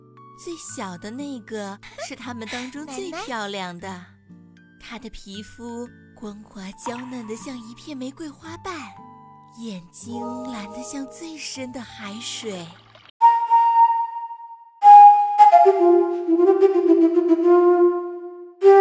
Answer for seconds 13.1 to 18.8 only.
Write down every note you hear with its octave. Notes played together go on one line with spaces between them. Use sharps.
A#5
A#5
G#5
G#5
F5
G4
F4
E4
F4
G4
G4
F4
E4
E4
F4
E4
F4
G4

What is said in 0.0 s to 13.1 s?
最小的那个 是他们当中最漂亮的，她的皮肤光滑娇嫩的像一片玫瑰花瓣，眼睛蓝得像最深的海水，